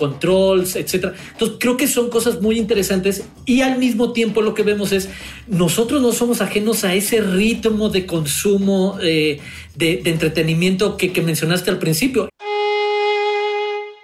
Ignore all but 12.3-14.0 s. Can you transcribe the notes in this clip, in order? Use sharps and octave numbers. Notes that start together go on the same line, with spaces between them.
G#4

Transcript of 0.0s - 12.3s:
Controls, etcétera. Entonces creo que son cosas muy interesantes y al mismo tiempo lo que vemos es nosotros no somos ajenos a ese ritmo de consumo eh, de, de entretenimiento que, que mencionaste al principio.